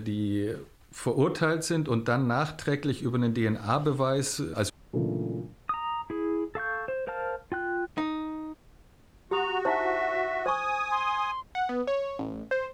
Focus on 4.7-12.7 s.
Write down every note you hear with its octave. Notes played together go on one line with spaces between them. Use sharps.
A#2 C#3 E3 F#3 A3 D4
A#5 D#6
E4 G#4
A4 F5 C#6 G6
C5
A#4 C5 F5 A5 F6
F4 G5 F#6
D#4
F#4 G4 A#5 D#6
D#4 E4 C5 E5
C5 G#5 C#6 D#6
C6
F#5
B3
C#5
A1
C5